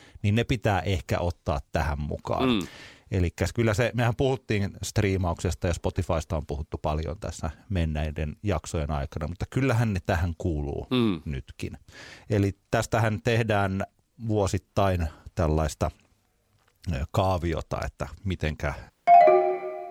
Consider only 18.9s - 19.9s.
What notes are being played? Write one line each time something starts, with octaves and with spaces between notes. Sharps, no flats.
F5
G5
D#5
F#4